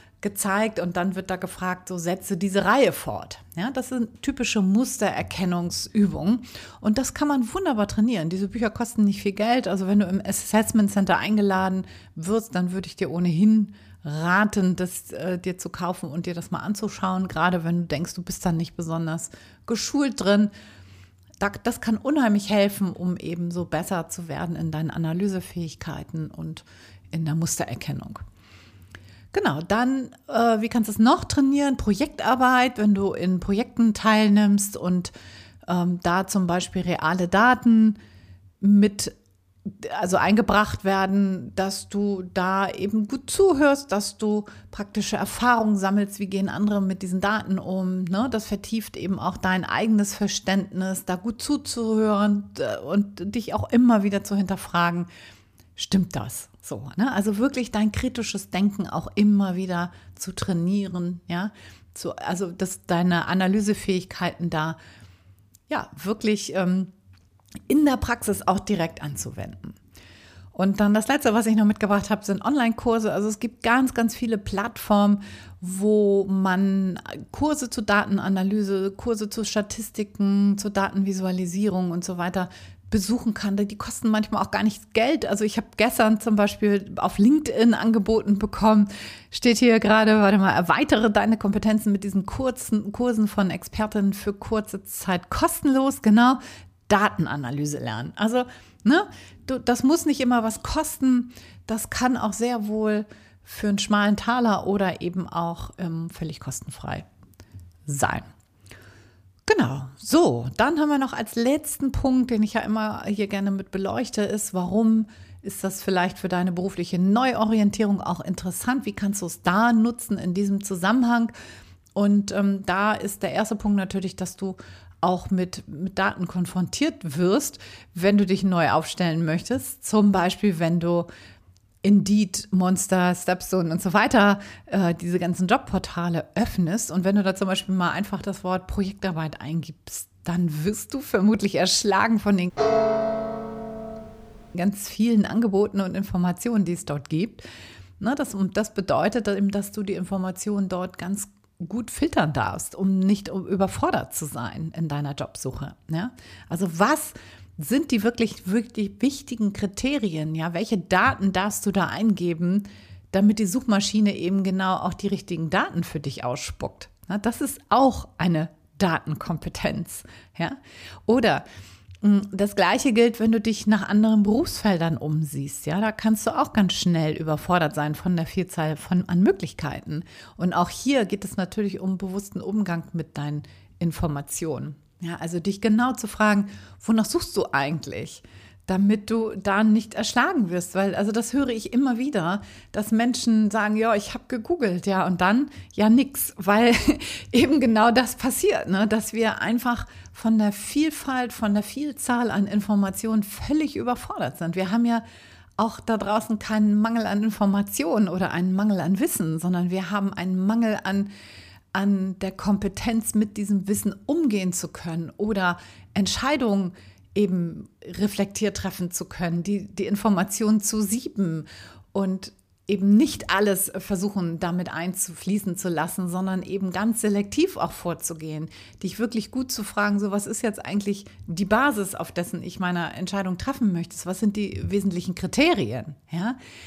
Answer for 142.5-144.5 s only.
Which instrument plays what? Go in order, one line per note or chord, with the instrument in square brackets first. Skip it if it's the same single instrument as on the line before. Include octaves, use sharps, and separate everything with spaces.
[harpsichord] C#3 F#3 A3 A#3 C5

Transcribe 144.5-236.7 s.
ganz vielen Angeboten und Informationen, die es dort gibt. Ne, das, das bedeutet eben, dass du die Informationen dort ganz gut filtern darfst, um nicht überfordert zu sein in deiner Jobsuche. Ja? Also was sind die wirklich, wirklich wichtigen Kriterien? Ja, welche Daten darfst du da eingeben, damit die Suchmaschine eben genau auch die richtigen Daten für dich ausspuckt? Das ist auch eine Datenkompetenz. Ja? Oder Mm, das gleiche gilt, wenn du dich nach anderen Berufsfeldern umsiehst. Ja, da kannst du auch ganz schnell überfordert sein von der Vielzahl von an Möglichkeiten. Und auch hier geht es natürlich um bewussten Umgang mit deinen Informationen. Ja, also dich genau zu fragen, wonach suchst du eigentlich? Damit du da nicht erschlagen wirst, weil also das höre ich immer wieder, dass Menschen sagen, ja, ich habe gegoogelt, ja, und dann ja nix, weil eben genau das passiert, ne, dass wir einfach von der Vielfalt, von der Vielzahl an Informationen völlig überfordert sind. Wir haben ja auch da draußen keinen Mangel an Informationen oder einen Mangel an Wissen, sondern wir haben einen Mangel an an der Kompetenz, mit diesem Wissen umgehen zu können oder Entscheidungen eben reflektiert treffen zu können, die, die Informationen zu sieben und eben nicht alles versuchen, damit einzufließen zu lassen, sondern eben ganz selektiv auch vorzugehen, dich wirklich gut zu fragen, so was ist jetzt eigentlich die Basis, auf dessen ich meine Entscheidung treffen möchte, was sind die wesentlichen Kriterien, ja?